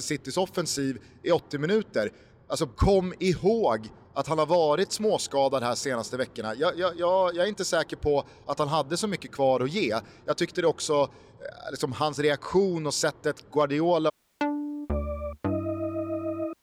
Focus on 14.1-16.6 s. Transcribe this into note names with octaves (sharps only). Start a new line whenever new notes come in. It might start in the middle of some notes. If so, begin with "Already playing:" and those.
D4
D2 D5
G2 E4 D#5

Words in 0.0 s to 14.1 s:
Citys offensiv i 80 minuter. Alltså kom ihåg att han har varit småskadad här senaste veckorna. Jag, jag, jag, jag, är inte säker på att han hade så mycket kvar att ge. Jag tyckte det också, eh, liksom hans reaktion och sättet Guardiola